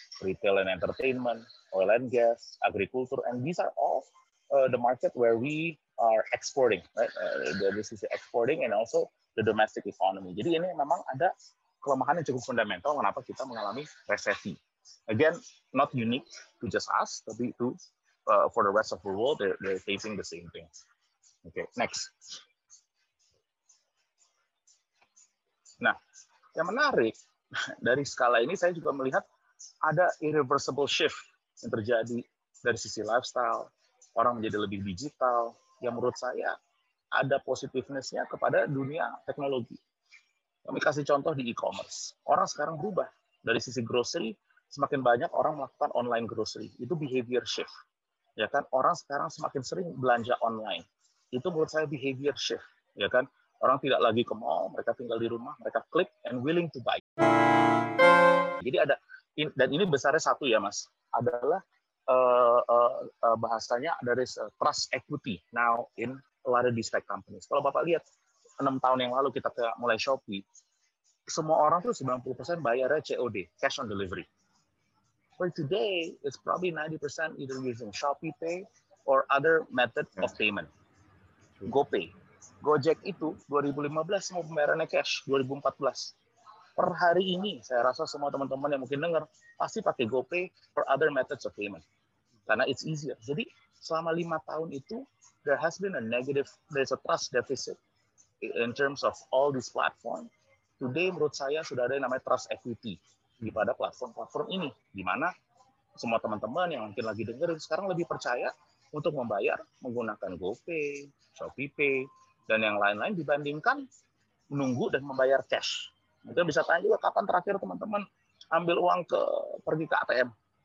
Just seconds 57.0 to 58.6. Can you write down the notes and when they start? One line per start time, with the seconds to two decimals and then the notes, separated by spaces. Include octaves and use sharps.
57.19 A#2 D3 E4
57.99 F3 C#4 C5